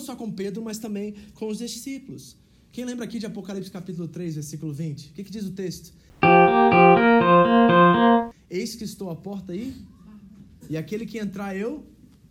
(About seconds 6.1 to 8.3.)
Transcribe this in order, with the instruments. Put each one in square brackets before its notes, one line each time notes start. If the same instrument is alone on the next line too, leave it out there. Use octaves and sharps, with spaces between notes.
[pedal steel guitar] F3 G4
A#3
F3 G4
A#3 A#4
F3 C5
A#3
F3 C5
A#3